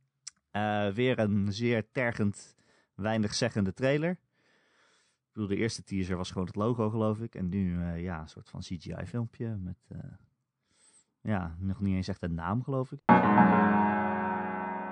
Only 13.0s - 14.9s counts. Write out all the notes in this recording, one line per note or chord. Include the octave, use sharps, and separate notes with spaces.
F#2 B2
G#2
F#2
G#2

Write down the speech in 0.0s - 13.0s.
weer een zeer tergend, weinig zeggende trailer. Ik bedoel, de eerste teaser was gewoon het logo, geloof ik. En nu, uh, ja, een soort van CGI-filmpje met uh, ja, nog niet eens echt een naam geloof ik.